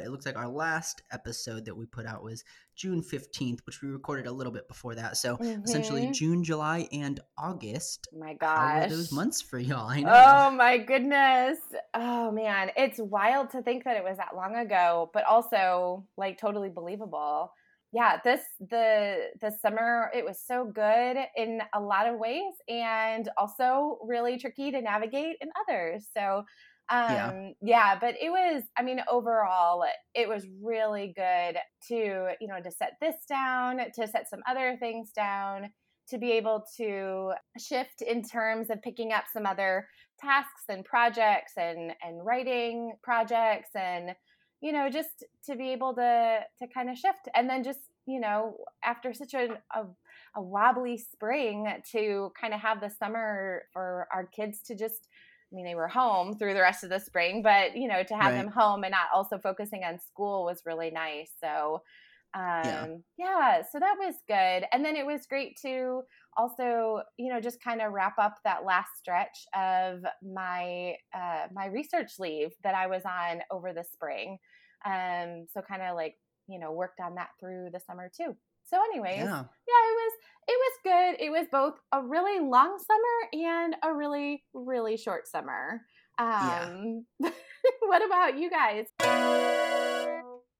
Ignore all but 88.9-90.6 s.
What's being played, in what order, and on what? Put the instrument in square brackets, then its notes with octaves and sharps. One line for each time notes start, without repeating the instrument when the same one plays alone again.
[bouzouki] B3 F#5 [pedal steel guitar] E4 [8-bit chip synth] C#5 F#6 [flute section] D5 F5